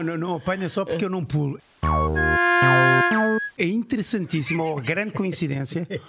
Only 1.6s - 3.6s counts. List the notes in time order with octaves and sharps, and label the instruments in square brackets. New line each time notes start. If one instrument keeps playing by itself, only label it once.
[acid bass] D#2 [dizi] C#6
[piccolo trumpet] F4 [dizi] G#6
[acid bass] C3
A3